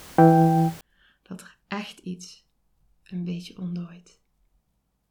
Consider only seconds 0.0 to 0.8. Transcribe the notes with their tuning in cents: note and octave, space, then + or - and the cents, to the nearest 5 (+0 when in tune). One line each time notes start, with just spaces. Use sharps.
E3 -5 G5 +0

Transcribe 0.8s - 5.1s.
dat er echt iets een beetje ontdooit.